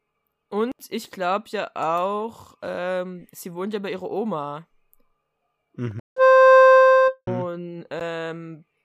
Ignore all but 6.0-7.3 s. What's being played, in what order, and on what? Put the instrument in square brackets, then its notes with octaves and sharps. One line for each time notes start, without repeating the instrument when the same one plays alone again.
[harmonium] C5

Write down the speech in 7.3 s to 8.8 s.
Und ähm,